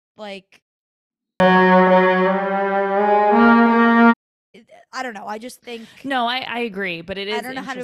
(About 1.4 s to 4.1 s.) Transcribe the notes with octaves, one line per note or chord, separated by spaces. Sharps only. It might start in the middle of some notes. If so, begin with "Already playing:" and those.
Already playing: F#3
F#3
G3
G#3
A#3
A#3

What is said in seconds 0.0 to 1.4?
like